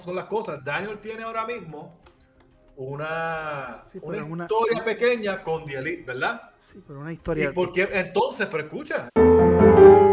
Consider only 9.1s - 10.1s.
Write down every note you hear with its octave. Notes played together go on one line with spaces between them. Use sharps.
E2 A4
F3
G2 A4
G#4
G4
G3 G#4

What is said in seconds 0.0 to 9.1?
son las cosas. Daniel tiene ahora mismo una, una, historia pequeña con The Elite, ¿verdad? Sí, pero una historia. Y porque entonces, pero escucha,